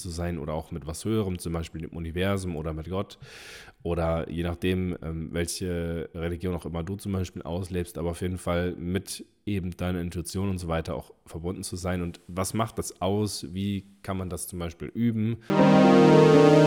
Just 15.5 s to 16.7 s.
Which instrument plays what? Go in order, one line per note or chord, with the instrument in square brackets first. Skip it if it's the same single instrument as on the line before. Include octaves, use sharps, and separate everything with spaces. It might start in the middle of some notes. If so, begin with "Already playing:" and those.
Already playing: [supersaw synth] D#3 [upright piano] G3
[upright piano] C4
F4
A3
D4